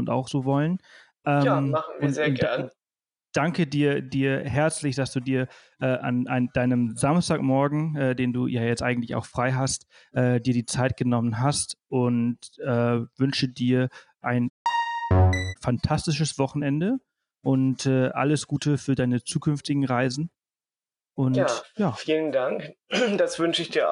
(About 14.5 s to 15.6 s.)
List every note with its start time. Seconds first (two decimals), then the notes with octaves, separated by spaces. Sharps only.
14.66 A#5
15.11 F#2
15.33 B6